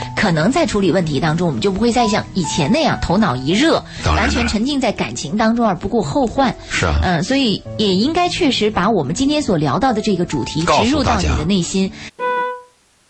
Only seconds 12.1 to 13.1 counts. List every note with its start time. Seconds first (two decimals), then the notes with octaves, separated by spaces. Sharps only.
12.20 B4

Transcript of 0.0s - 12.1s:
可能在处理问题当中，我们就不会再像以前那样头脑一热，完全沉浸在感情当中而不顾后患。是啊，嗯，所以也应该确实把我们今天所聊到的这个主题植入到你的内心。